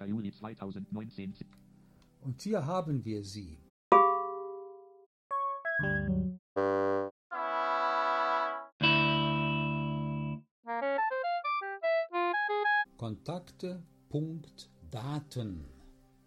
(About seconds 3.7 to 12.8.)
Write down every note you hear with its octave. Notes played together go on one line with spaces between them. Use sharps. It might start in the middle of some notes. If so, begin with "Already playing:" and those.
G4 G#4 F5 B5 D#6
C#5 C#6
E5 G#6
D2 G2 G3
F#3
G2
B3 C#4 E4
D2 E4
A#3
C#4
A5
C5
F5
D6
G4
E5
F4
G#5
G#4
G#5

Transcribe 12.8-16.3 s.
Kontakte Punkt Daten.